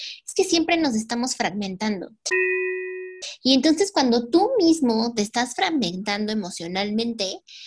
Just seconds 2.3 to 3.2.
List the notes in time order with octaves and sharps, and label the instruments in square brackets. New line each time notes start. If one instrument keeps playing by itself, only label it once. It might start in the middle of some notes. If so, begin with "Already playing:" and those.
[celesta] F#4 A#6 B6 D#7 E7